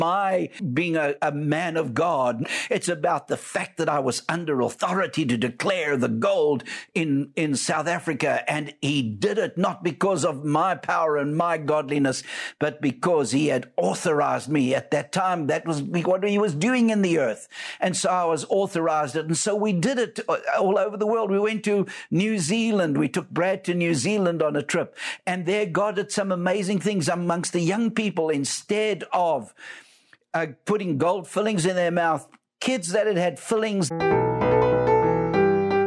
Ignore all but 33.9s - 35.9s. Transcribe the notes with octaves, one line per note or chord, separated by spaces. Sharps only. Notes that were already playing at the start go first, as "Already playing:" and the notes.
Already playing: E3
G4
B1 A4
B1 B4
A4
B4
B1
A4
E3
G2 G4
G4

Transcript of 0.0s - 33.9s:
my being a, a man of God. It's about the fact that I was under authority to declare the gold in, in South Africa. And he did it not because of my power and my godliness, but because he had authorized me at that time. That was what he was doing in the earth. And so I was authorized it. And so we did it uh, all over the world. We went to New Zealand. We took Brad to New Zealand on a trip and there God did some amazing things amongst the young people instead of uh, putting gold fillings in their mouth Kids that had had fillings,